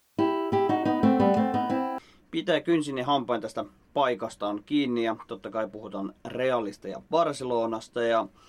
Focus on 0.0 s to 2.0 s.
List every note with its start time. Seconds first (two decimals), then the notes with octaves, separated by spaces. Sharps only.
0.19 E4 G4
0.52 E4 G4
0.69 D#4 F#4
0.85 B3 D#4
1.03 A3 C4
1.19 G3 B3
1.37 A3 C4
1.54 B3 D#4
1.70 C4 E4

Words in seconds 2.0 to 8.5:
pitää kynsin ja hampain tästä paikastaan kiinni ja totta kai puhutaan Realista ja Barcelonasta ja